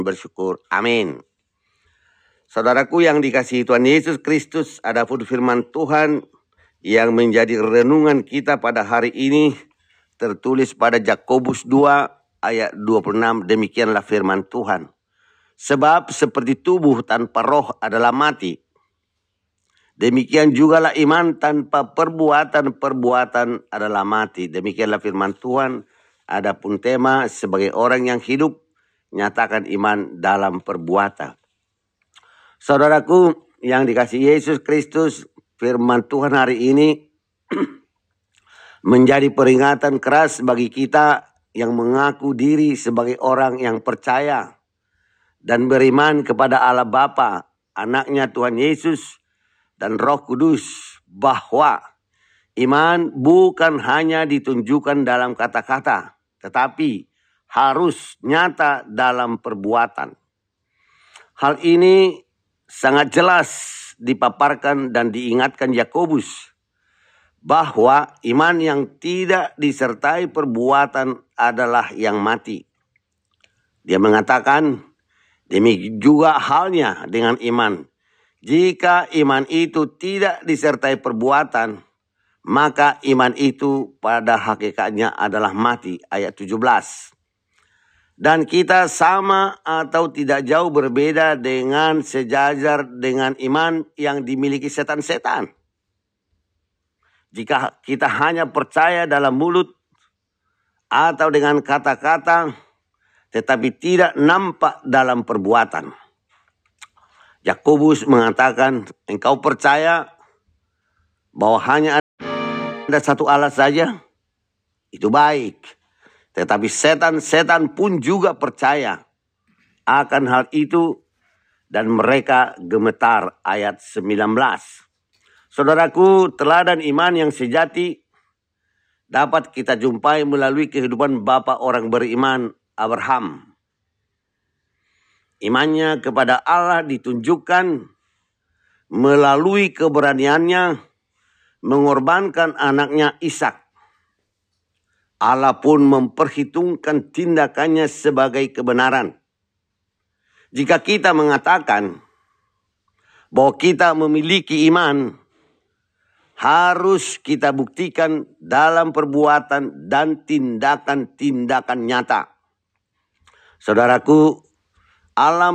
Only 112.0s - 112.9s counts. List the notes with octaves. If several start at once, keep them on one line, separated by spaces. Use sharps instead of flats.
D#3 A#3 C4 F4 G#4 A#4 D5